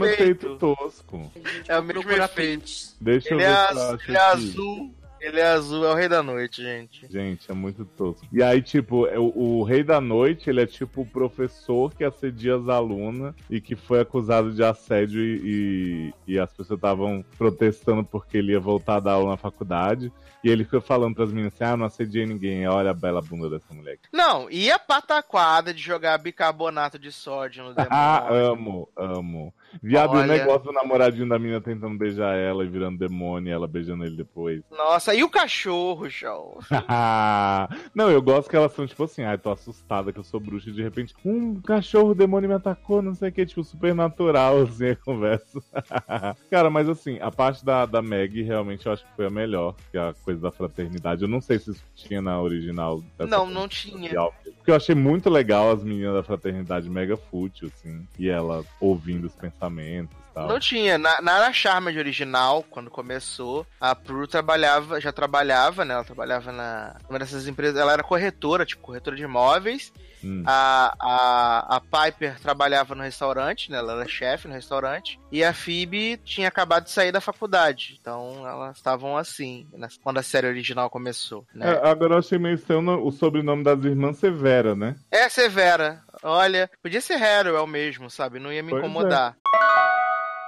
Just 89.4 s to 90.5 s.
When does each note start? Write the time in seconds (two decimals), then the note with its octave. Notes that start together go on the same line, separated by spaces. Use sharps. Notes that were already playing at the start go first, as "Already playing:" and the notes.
89.46 C#6
89.53 E5
89.61 F#6
89.69 D#6
89.77 F#5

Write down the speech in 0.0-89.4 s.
efeito. efeito tosco. É o mesmo efeito. Deixa ele eu ver é, ele é azul ele é azul, é o rei da noite, gente. Gente, é muito tosco. E aí, tipo, é o, o rei da noite, ele é tipo o professor que assedia as alunas e que foi acusado de assédio e, e, e as pessoas estavam protestando porque ele ia voltar a dar aula na faculdade. E ele ficou falando pras meninas assim: ah, não assediei ninguém, olha a bela bunda dessa mulher. Não, e a pataquada de jogar bicarbonato de sódio no demônio? ah, amo, amo. Viado, olha... o negócio do namoradinho da menina tentando beijar ela e virando demônio e ela beijando ele depois. Nossa, e o cachorro, show? não, eu gosto que elas são tipo assim, ai, tô assustada que eu sou bruxa e de repente, um cachorro demônio me atacou, não sei o que, tipo, super natural assim a conversa. Cara, mas assim, a parte da, da Meg realmente eu acho que foi a melhor, que a coisa da fraternidade. Eu não sei se isso tinha na original. Não, não tinha. Porque eu achei muito legal as meninas da fraternidade mega fútil, assim. E ela ouvindo os pensamentos tal. Não tinha. Na, na Charmed original, quando começou, a Prue trabalhava, já trabalhava, né? Ela trabalhava na uma dessas empresas. Ela era corretora, tipo, corretora de imóveis. Hum. A, a, a Piper trabalhava no restaurante, né? Ela era chefe no restaurante. E a Phoebe tinha acabado de sair da faculdade. Então elas estavam assim, quando a série original começou. Né? É, agora eu achei meio estranho o sobrenome das irmãs Severa, né? É, Severa. Olha, podia ser Harold é o mesmo, sabe? Não ia me pois incomodar. É.